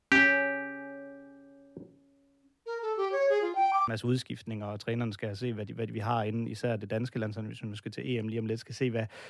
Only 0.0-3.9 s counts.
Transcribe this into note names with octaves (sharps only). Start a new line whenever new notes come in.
C#4 G4
A#4
A4
G4
C#5
G#4
F4
G5
D6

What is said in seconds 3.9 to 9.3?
masse udskiftninger, og trænerne skal se, hvad, de, hvad de, vi har inde, især det danske landshold, hvis vi skal til EM lige om lidt, skal se, hvad